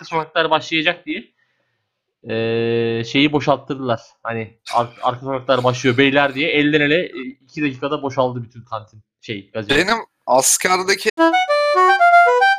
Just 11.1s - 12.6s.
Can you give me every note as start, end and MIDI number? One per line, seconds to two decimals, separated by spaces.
11.19 11.28 64
11.33 11.43 78
11.49 11.73 74
11.76 11.88 66
11.88 11.95 79
12.00 12.08 77
12.12 12.27 77
12.27 12.38 71
12.41 12.52 79